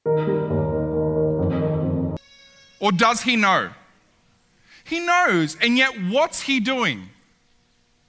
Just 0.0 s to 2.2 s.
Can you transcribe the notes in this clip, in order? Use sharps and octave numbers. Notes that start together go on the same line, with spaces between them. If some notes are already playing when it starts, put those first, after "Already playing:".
D#3 A#4
G3
D#2
D#3
D#3
D#3
F2
D#3
F2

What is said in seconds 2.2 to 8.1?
Or does He know? He knows. And yet, what's he doing?